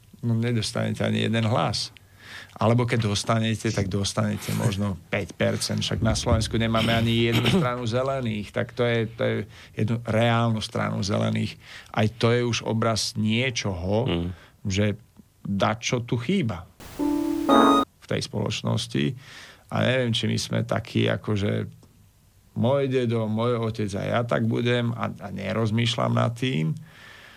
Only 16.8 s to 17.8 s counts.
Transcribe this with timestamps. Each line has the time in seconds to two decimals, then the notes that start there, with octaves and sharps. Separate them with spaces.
16.99 D4 E4
17.49 C#2 A2 A#3 C#4 D#6